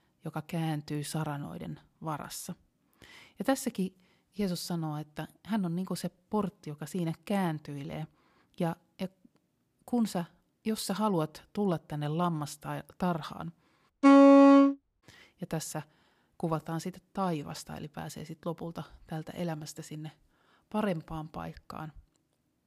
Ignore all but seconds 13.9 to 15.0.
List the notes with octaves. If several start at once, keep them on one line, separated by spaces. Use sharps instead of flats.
C#4